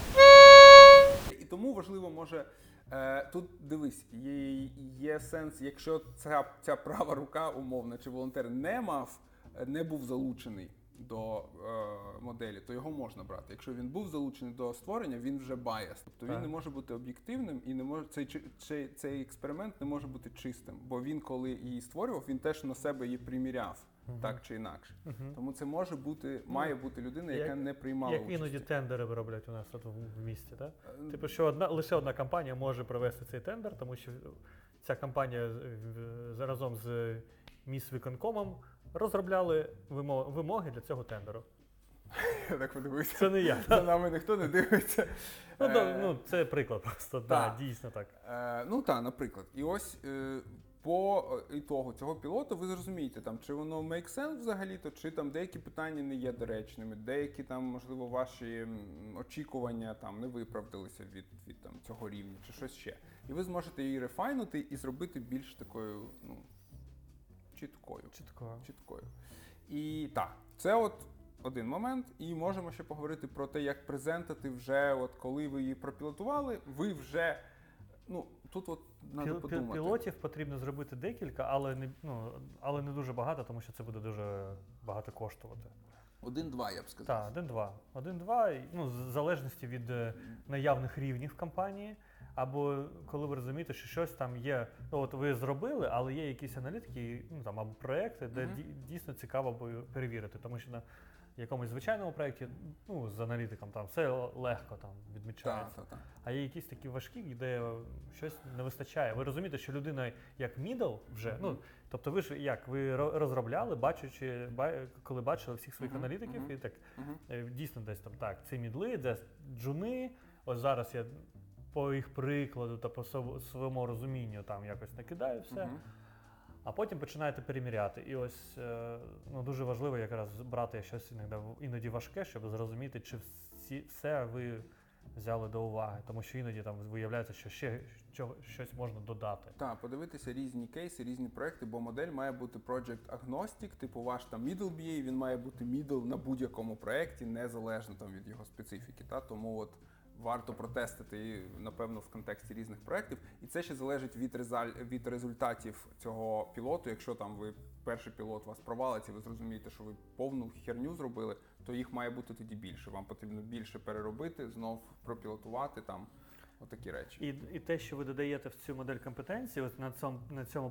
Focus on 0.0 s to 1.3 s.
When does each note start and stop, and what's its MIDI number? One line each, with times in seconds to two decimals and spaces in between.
0.17 1.15 73